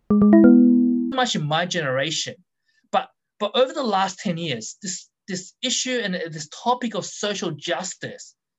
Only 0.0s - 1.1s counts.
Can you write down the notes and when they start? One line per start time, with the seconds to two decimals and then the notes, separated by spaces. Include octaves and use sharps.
0.10 G#3
0.22 G#3
0.33 E4
0.44 B3